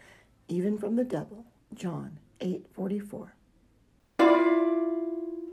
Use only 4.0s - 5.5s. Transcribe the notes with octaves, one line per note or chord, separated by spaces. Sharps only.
E4 F4 D5 F5